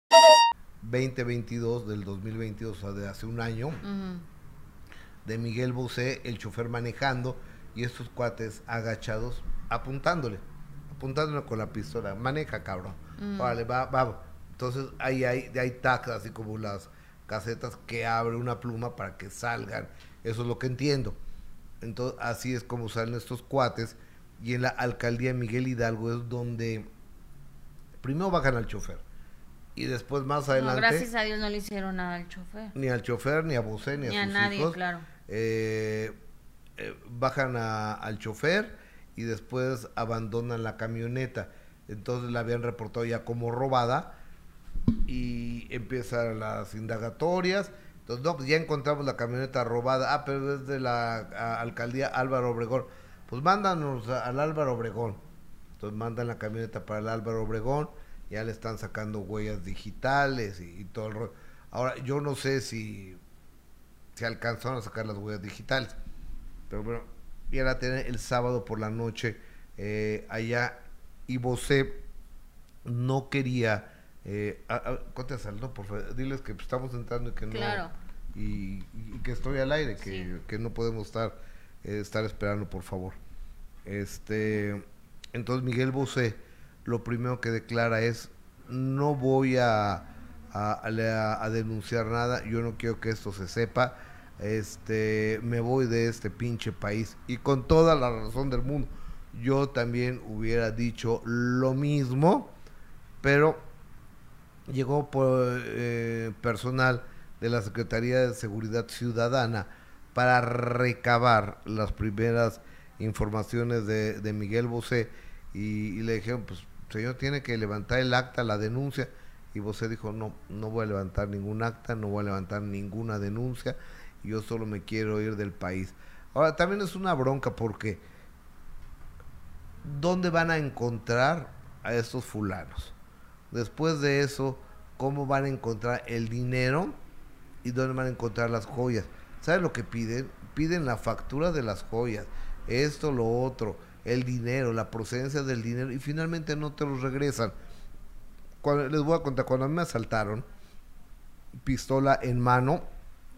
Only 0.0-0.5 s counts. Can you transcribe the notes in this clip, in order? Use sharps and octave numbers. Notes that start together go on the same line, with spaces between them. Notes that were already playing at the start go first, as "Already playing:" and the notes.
E5 A#5
E5
D#5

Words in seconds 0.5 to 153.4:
2022 del 2022, o sea, de hace un año. De Miguel Bosé, el chofer manejando. Y estos cuates agachados apuntándole. Apuntándole con la pistola. Maneja, cabrón. Vale, va, va entonces ahí hay, hay tags, así como las casetas que abre una pluma para que salgan. Eso es lo que entiendo. Entonces así es como salen estos cuates. Y en la alcaldía Miguel Hidalgo es donde primero bajan al chofer. Y después más adelante... gracias a Dios no le hicieron nada al chofer. Ni al chofer, ni a Bosé, ni, a, sus nadie, claro. Eh, eh, bajan al chofer y después abandonan la camioneta. Entonces la habían reportado ya como robada y empiezan las indagatorias. Entonces, no, pues ya encontramos la camioneta robada. Ah, pero es de la alcaldía Álvaro Obregón. Pues mándanos al Álvaro Obregón. Entonces mandan la camioneta para el Álvaro Obregón. Ya le están sacando huellas digitales y, todo el rollo. Ahora, yo no sé si se alcanzaron a sacar las huellas digitales. Pero bueno, ya la tienen el sábado por la noche eh, allá. Y Bosé no quería eh, ¿no? Por favor, diles que estamos entrando y que no. Y, que estoy al aire, que, no podemos estar, eh, estar esperando, por favor. Este, entonces Miguel Bosé lo primero que declara es no voy a, a, denunciar nada, yo no quiero que esto se sepa, este, me voy de este pinche país y con toda la razón del mundo. Yo también hubiera dicho lo mismo, pero llegó eh, personal de la Secretaría de Seguridad Ciudadana para recabar las primeras informaciones de, de Miguel Bosé y, le dijeron, pues señor tiene que levantar el acta, la denuncia y Bosé dijo, no, no voy a levantar ningún acta, no voy a levantar ninguna denuncia, yo solo me quiero ir del país. Ahora, también es una bronca porque ¿dónde van a encontrar a estos fulanos? Después de eso, ¿cómo van a encontrar el dinero y dónde van a encontrar las joyas? ¿Sabes lo que piden? Piden la factura de las joyas, esto, lo otro, el dinero, la procedencia del dinero y finalmente no te los regresan. Cuando, les voy a contar, cuando me asaltaron, pistola en mano,